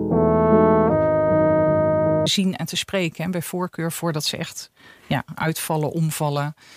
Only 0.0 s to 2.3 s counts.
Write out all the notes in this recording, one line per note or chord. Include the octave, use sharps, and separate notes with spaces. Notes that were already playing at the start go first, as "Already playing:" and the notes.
Already playing: E2 B2 G#3 D#4 A4
E2 A3
B2 G#3 D#4 A4
G#1 D#4
F#2 D#3
G#1
D#3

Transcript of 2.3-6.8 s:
zien en te spreken. En bij voorkeur voordat ze echt ja, uitvallen, omvallen